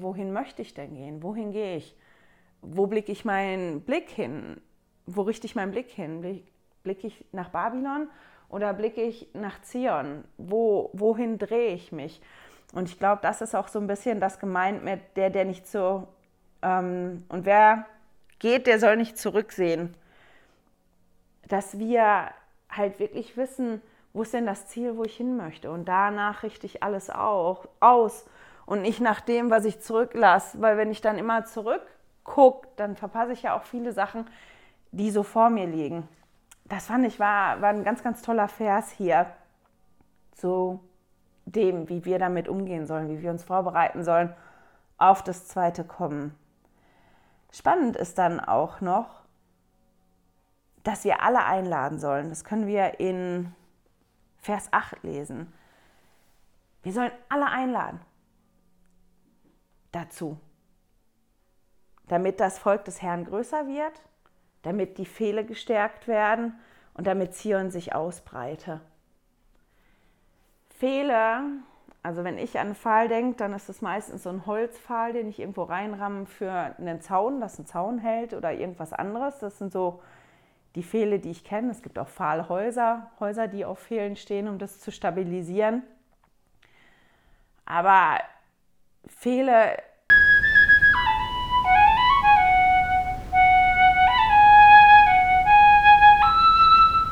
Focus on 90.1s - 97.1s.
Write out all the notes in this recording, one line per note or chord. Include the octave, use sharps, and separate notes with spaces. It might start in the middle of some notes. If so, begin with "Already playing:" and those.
Already playing: G#6
A6
G#6
G#6
G#6
B5
A5
B5
F#5
G#5
A5
B5
C#6
G#5
F#5
F#5
B5
A5
G#5
F#5
G#5
E6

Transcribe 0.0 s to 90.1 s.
wohin möchte ich denn gehen? Wohin gehe ich? Wo blicke ich meinen Blick hin? Wo richte ich meinen Blick hin? Blicke ich nach Babylon oder blicke ich nach Zion? Wo, wohin drehe ich mich? Und ich glaube, das ist auch so ein bisschen das gemeint mit der, der nicht so. Ähm, und wer geht, der soll nicht zurücksehen. Dass wir halt wirklich wissen, wo ist denn das Ziel, wo ich hin möchte? Und danach richte ich alles auch, aus und nicht nach dem, was ich zurücklasse. Weil wenn ich dann immer zurückgucke, dann verpasse ich ja auch viele Sachen, die so vor mir liegen. Das fand ich war, war ein ganz, ganz toller Vers hier zu dem, wie wir damit umgehen sollen, wie wir uns vorbereiten sollen auf das zweite Kommen. Spannend ist dann auch noch, dass wir alle einladen sollen. Das können wir in Vers 8 lesen. Wir sollen alle einladen dazu, damit das Volk des Herrn größer wird, damit die Pfähle gestärkt werden und damit Zion sich ausbreite. Pfähle, also wenn ich an einen Pfahl denke, dann ist es meistens so ein Holzpfahl, den ich irgendwo reinramme für einen Zaun, das einen Zaun hält oder irgendwas anderes. Das sind so die Pfähle, die ich kenne. Es gibt auch Pfahlhäuser, Häuser, die auf Pfählen stehen, um das zu stabilisieren. Aber Pfähle